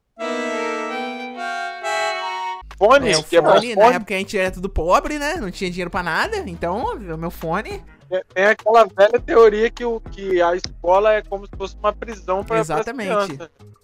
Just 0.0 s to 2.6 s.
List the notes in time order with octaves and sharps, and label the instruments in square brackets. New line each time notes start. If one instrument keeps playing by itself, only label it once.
[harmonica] A#3 D#4 E5 [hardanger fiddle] B3 E4
[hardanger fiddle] A4 A#4
B3 G5
[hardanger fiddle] F#4 [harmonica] F5 G5
[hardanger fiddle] F#4 [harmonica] G#4 E5 G5
[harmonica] A#5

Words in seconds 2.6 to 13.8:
Fone, É, o que é fone, na fone, época a gente era tudo pobre, né? Não tinha dinheiro pra nada. Então, o meu fone. tem aquela velha teoria que, o, que a escola é como se fosse uma prisão para Exatamente.